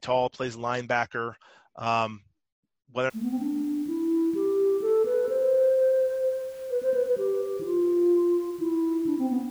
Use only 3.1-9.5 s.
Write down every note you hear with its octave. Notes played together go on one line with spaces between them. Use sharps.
A3
B3
C4
D4
E4
G4
A4
B4
C5
B4
C5
B4
B4
G4
E4
F4
E4
D4
C4
B3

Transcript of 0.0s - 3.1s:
tall, plays linebacker. Um, whether